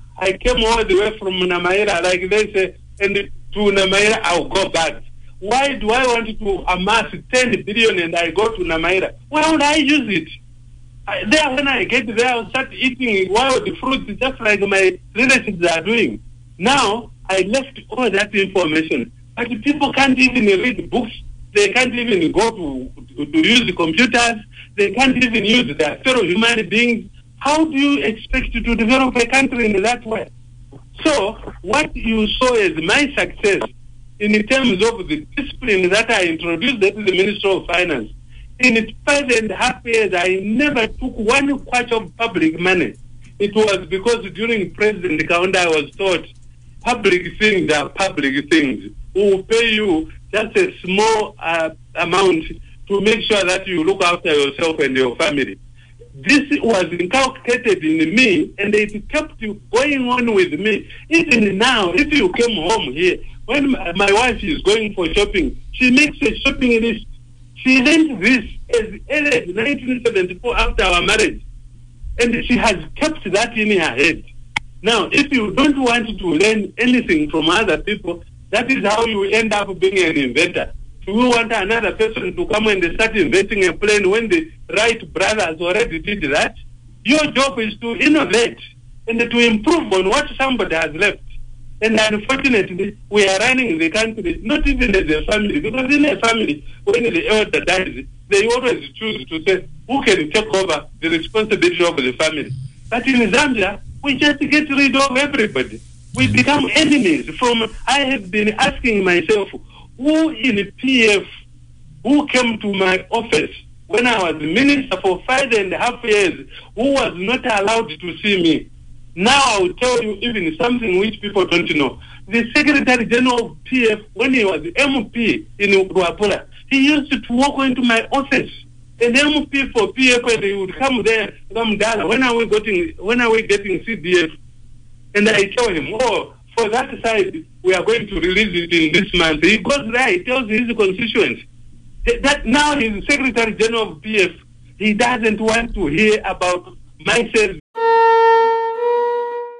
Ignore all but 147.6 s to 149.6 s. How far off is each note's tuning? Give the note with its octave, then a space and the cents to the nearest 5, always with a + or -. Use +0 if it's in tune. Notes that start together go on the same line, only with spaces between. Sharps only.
A#4 -40
A#4 +45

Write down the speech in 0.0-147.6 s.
I came all the way from Namaira, like they say, and to Namaira, I'll go back. Why do I want to amass 10 billion and I go to Namaira? Why would I use it? I, there, when I get there, I'll start eating wild fruits just like my relatives are doing. Now, I left all that information. But people can't even read books. They can't even go to, to, use the computers. They can't even use their fellow human beings. How do you expect to develop a country in that way? So, what you saw as my success in terms of the discipline that I introduced as the Minister of Finance, in five and a half years, I never took one quart of public money. It was because during President Kaunda, I was taught public things are public things. We will pay you just a small uh, amount to make sure that you look after yourself and your family. This was inculcated in me and it kept going on with me. Even now, if you came home here, when my wife is going for shopping, she makes a shopping list. She learned this as early as 1974 after our marriage. And she has kept that in her head. Now, if you don't want to learn anything from other people, that is how you end up being an inventor. Do you want another person to come and start inventing a plane when the Wright brothers already did that? Your job is to innovate and to improve on what somebody has left. And unfortunately, we are running the country not even as a family, because in a family, when the elder dies, they always choose to say, who can take over the responsibility of the family? But in Zambia, we just get rid of everybody. We mm-hmm. become enemies. From I have been asking myself, who in PF, who came to my office when I was minister for five and a half years, who was not allowed to see me? Now I will tell you even something which people don't know. The Secretary General of PF, when he was MP in Luapula, he used to walk into my office. And MP for PF, and he would come there, come down. When are we getting? When are we getting CDF? And I tell him, oh, for that side, we are going to release it in this month. He goes there, he tells his constituents. That now he's Secretary General of PF. He doesn't want to hear about myself,